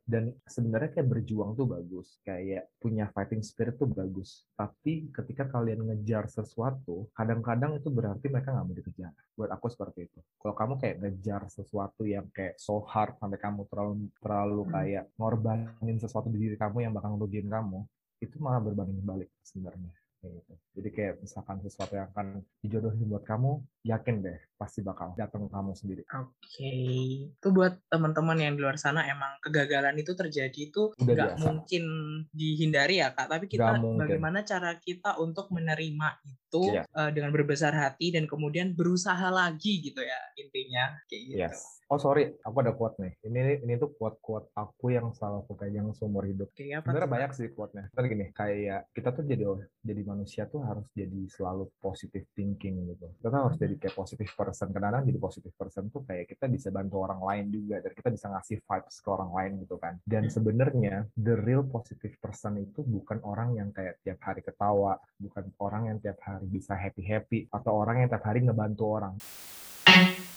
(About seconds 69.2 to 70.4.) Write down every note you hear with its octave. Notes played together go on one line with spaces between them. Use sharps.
F#3